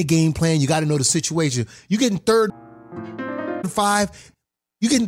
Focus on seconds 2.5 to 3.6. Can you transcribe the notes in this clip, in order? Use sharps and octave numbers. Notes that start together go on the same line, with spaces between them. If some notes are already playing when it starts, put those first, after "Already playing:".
Already playing: C2 A#2
A2 F3
C4
D4
D#4
F4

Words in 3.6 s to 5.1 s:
and five. You getting